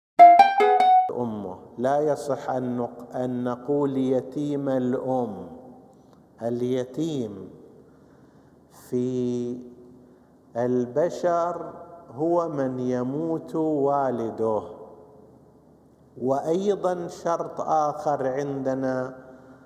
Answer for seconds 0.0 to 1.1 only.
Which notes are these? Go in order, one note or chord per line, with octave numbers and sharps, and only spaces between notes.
E4 F5
G5
G#4 B4 F#5
F#5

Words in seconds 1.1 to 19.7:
أمه لا يصح أن نقول يتيم الأم. اليتيم في البشر هو من يموت والده. وأيضا شرط آخر عندنا